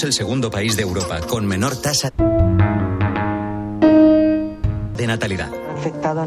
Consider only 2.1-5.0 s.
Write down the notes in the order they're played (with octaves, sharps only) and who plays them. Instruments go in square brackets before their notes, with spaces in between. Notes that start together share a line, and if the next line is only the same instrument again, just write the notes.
[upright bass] A2 [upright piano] E4
[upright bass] F#2
G#2
F#2
G#2
F#2
G#2
[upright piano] D#4
[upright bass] G#2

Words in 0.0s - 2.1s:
el segundo país de Europa con menor tasa